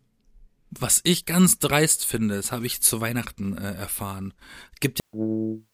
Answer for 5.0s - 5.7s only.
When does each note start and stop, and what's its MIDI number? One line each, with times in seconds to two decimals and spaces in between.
5.15 5.52 45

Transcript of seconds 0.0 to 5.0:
Was ich ganz dreist finde, das habe ich zu Weihnachten äh, erfahren. Gibt